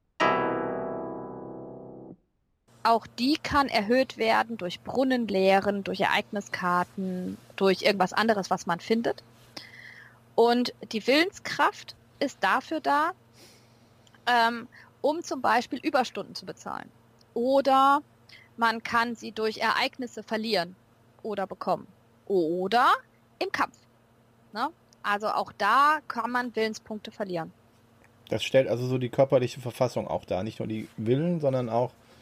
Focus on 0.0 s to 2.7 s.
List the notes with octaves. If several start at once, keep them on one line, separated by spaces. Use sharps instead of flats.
C2 B2 E3 E4 D#5 A#5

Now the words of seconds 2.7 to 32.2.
Auch die kann erhöht werden durch Brunnenlehren, durch Ereigniskarten, durch irgendwas anderes, was man findet. Und die Willenskraft ist dafür da, ähm, um zum Beispiel Überstunden zu bezahlen. Oder man kann sie durch Ereignisse verlieren oder bekommen. Oder im Kampf. Ne? Also auch da kann man Willenspunkte verlieren. Das stellt also so die körperliche Verfassung auch dar. Nicht nur die Willen, sondern auch.